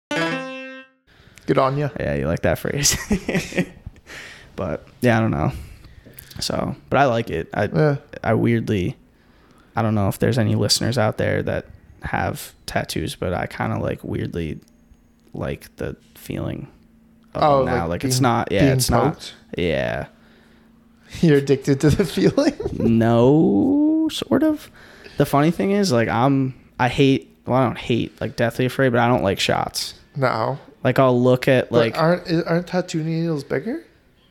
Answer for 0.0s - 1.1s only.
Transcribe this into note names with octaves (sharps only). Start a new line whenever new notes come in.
D4
E3
E4
E3
C4